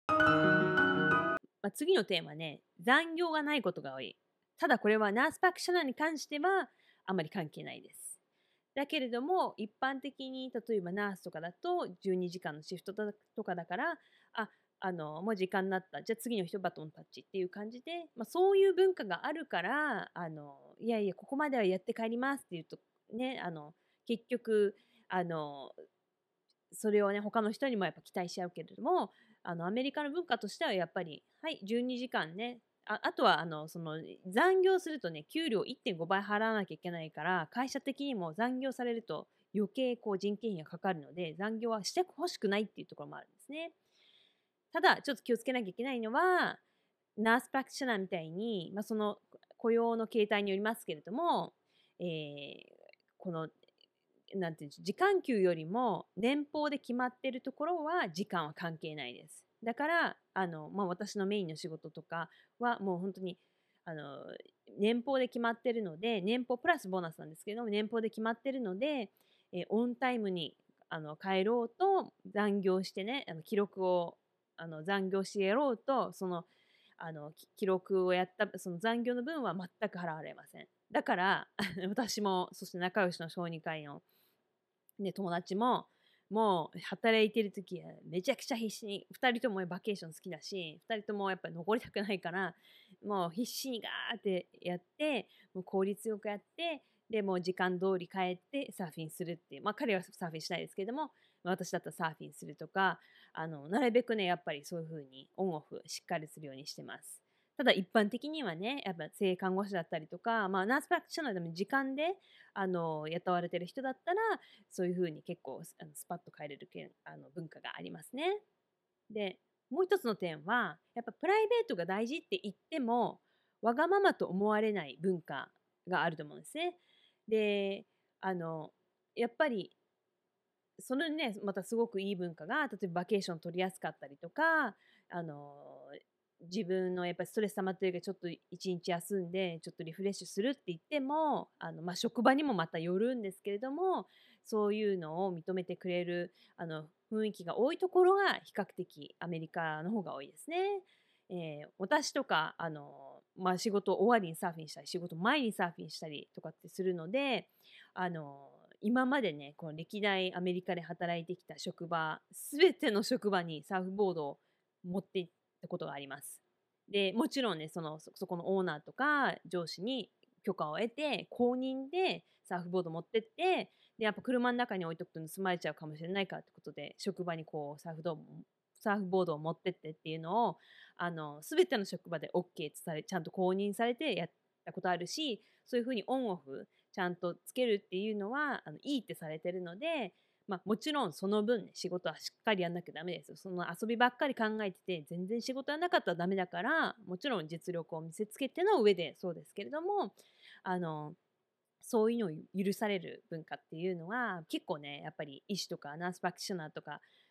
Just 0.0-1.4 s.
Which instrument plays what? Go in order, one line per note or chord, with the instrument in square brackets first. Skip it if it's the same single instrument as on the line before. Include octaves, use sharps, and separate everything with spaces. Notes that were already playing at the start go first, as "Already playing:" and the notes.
[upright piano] D#4 D#6
F#6
D#3 E6
F#3
F#3
C#4 F#6
D#3
E4 D#6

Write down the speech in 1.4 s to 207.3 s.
まあ、次のテーマね残業がないことが多い。ただこれはナースパクショナーに関してはあまり関係ないです。だけれども一般的に例えばナースとかだと12時間のシフト とかだからああのもう時間になった。じゃあ次の人バトンタッチっていう感じで、まあ、そういう文化があるからあのいやいやここまではやって帰りますっていうとねあの結局あのそれをね他の人にもやっぱ期待しちゃうけれども あのアメリカの文化としてはやっぱりはい12時間ねああとはあのその残業するとね給料1.5倍払わなきゃいけないから会社的にも残業されると余計こう人件費がかかるので残業はしてほしくないっていうところもあるんですね。ただちょっと気をつけなきゃいけないのはナースプラクティショナーみたいに、まあ、その雇用の形態によりますけれども、えー、このなんていうんでしょう時間給よりも年俸で決まってるところは時間は関係ないです。だからあの、まあ、私のメインの仕事とかはもう本当にあの年俸で決まってるので年俸プラスボーナスなんですけども年俸で決まってるので、え、オンタイムにあの帰ろうと残業してねあの記録をあの残業してやろうとそのあの記録をやったその残業の分は全く払われません。だから私もそして仲良しの小児科医の、ね、友達も もう働いてる時はめちゃくちゃ必死に2人ともバケーション好きだし2人ともやっぱり残りたくないから もう必死にガーってやってもう効率よくやってでもう時間通り帰ってサーフィンするっていうまあ彼はサーフィンしないですけども私だったらサーフィンするとかあのなるべくねやっぱりそういう風にオンオフしっかりするようにしてます。ただ一般的にはね、やっぱ性看護師だったりとか、まあナースプラクティショナーでも時間であの雇われてる人だったら、そういうふうに結構あのスパッと帰れるあの文化がありますね。で、もう一つの点は、やっぱプライベートが大事って言っても、わがままと思われない文化があると思うんですね。で、あの、やっぱりそのね、またすごくいい文化が、例えばバケーション取りやすかったりとか、あの、自分のやっぱりストレス溜まってるけどちょっと一日休んでちょっとリフレッシュするって言ってもあの、まあ、職場にもまたよるんですけれどもそういうのを認めてくれるあの雰囲気が多いところが比較的アメリカの方が多いですね。えー、私とかあの、まあ、仕事終わりにサーフィンしたり仕事前にサーフィンしたりとかってするのであの今までねこの歴代アメリカで働いてきた職場全ての職場にサーフボードを持って行ってったことがあります。で、もちろんね、その、そこのオーナーとか上司に許可を得て、公認でサーフボード持ってって、で、やっぱ車の中に置いとくと盗まれちゃうかもしれないかってことで、職場にこう、サーフドサーフボードを持ってってっていうのを、あの、すべての職場で OK され、ちゃんと公認されてやっ たことあるし、そういうふうにオンオフちゃんとつけるっていうのは、あのいいってされてるので、まあ、もちろんその分ね、仕事はしっかりやんなきゃダメですよ。その遊びばっかり考えてて、全然仕事やなかったらダメだから、もちろん実力を見せつけての上でそうですけれども、あの、そういうのを許される文化っていうのは、結構ね、やっぱり医師とかナースプラクティショナーとか、